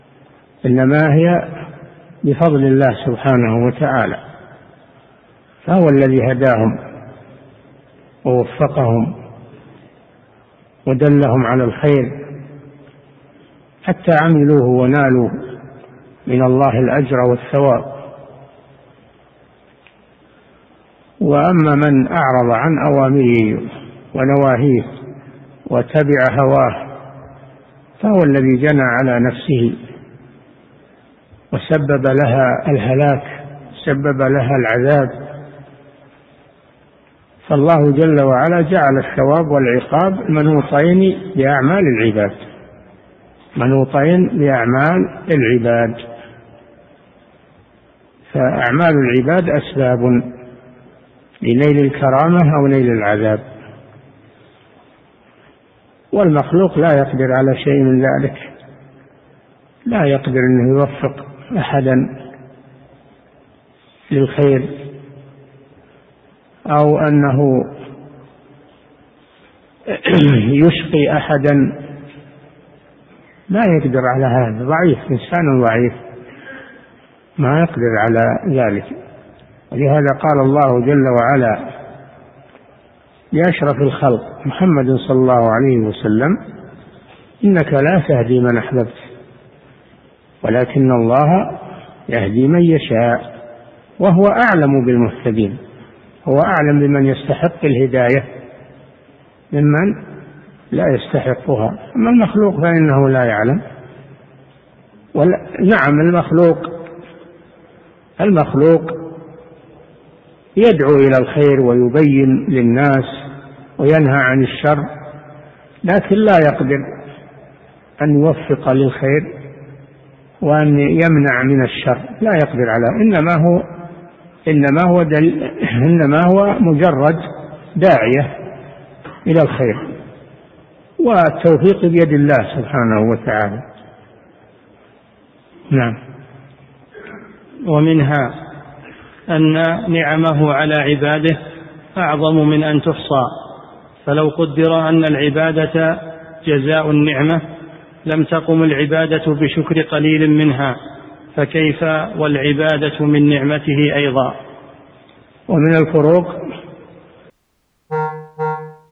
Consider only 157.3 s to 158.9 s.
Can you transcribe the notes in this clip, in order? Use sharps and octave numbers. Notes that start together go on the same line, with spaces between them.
D#3
D#3